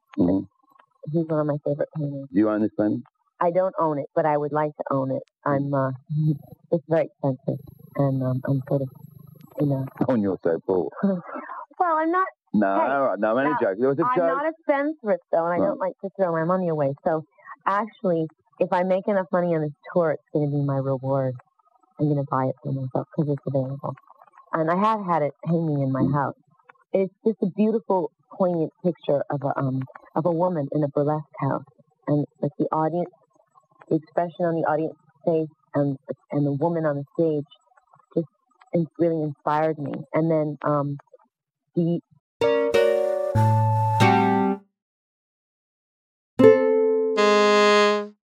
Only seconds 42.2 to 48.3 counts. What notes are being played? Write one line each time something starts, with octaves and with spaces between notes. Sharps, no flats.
C#4 A#4 D5
F#4 A#4 C#5 D5
A2 A5
G3 C4 F#4
C4 A4
G#3